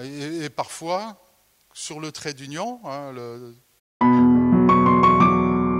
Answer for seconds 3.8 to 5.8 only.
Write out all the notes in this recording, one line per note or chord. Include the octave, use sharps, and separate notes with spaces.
B2 B5
E2
E2
F#3
B2 C#6
E2 C6
E2 C#6
F#3 D6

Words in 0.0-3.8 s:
Et, parfois, sur le trait d'union, hein, le